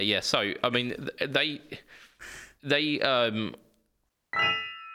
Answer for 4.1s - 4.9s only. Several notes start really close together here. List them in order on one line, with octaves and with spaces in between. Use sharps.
B6 E6 F7 D#7